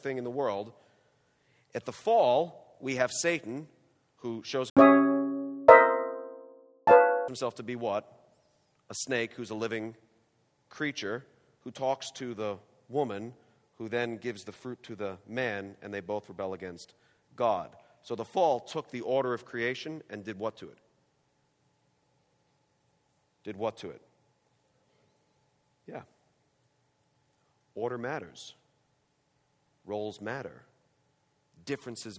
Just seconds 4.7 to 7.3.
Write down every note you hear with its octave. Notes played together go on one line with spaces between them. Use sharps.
C#4 G4 C#5 E5 D#6
A#4 C5 D#5 E5 A#5
B4 C#5 F5 A5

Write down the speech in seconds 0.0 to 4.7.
thing in the world. At the fall, we have Satan, who shows